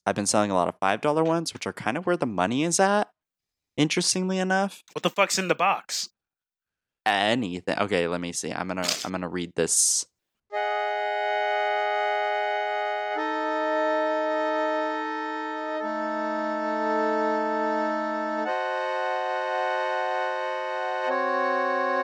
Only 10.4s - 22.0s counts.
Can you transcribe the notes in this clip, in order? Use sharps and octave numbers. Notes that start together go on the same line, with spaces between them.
G#4 D#5 F#5
D#4 A4 D#5
A3 D#4 A4
F#4 C5 D#5 F#5 A5
C4 F#4 C#5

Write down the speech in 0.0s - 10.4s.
I've been selling a lot of five dollar ones, which are kind of where the money is at. Interestingly enough, What the fuck's in the box? Anything. Okay, let me see. I'm gonna I'm gonna read this